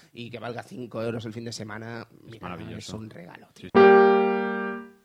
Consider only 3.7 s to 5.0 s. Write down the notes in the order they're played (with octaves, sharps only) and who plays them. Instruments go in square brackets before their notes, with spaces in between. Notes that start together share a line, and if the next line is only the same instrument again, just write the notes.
[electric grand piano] G3 A#3 G4